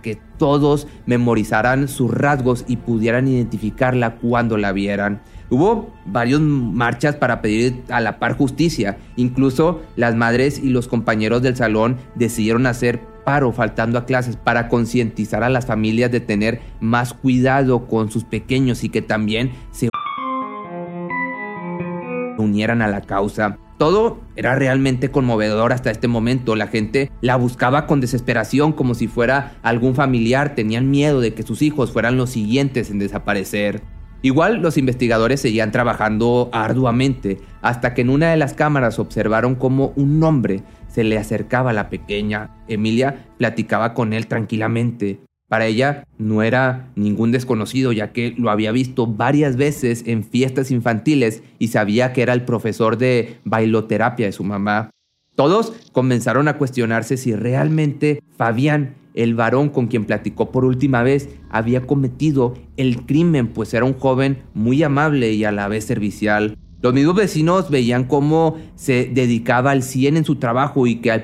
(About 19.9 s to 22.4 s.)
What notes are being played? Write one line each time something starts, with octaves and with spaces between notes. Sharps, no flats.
D6
C#6
C4 C6
G#3
F3
F3
C4 B5
G#3
F3
F3
B3